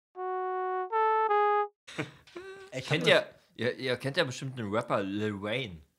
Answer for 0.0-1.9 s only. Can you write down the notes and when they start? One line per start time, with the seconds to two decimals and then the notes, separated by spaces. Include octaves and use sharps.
0.18 F#4
0.92 A4
1.29 G#4